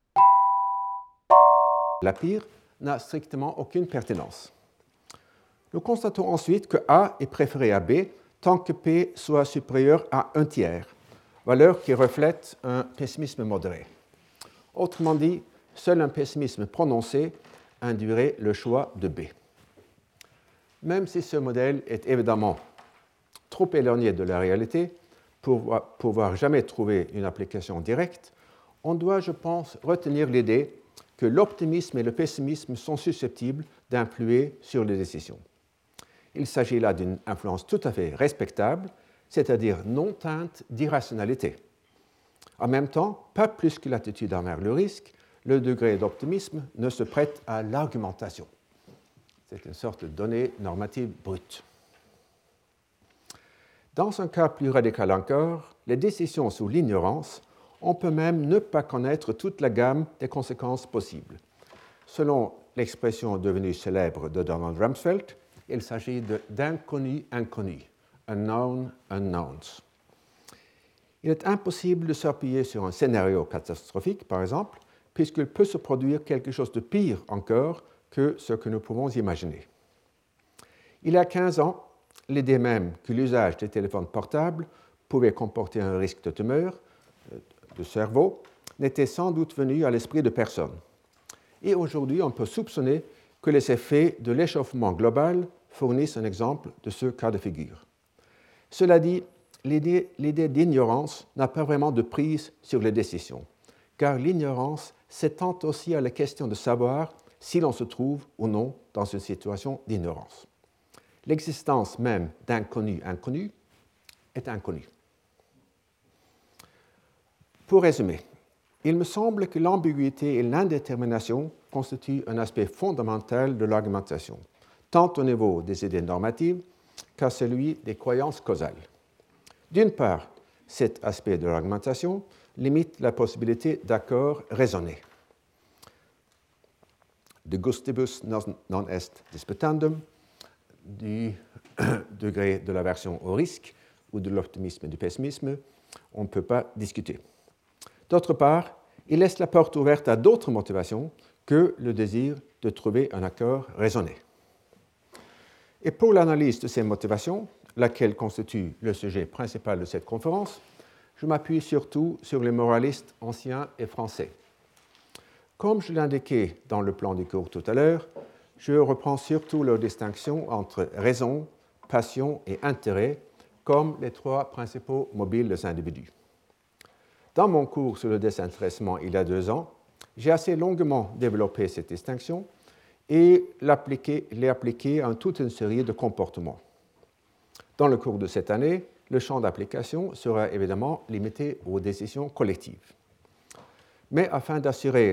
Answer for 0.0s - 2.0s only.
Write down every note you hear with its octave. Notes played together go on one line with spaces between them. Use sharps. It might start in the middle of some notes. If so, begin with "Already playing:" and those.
G5 B5
D5 E5 F#5 A#5 C6 C#6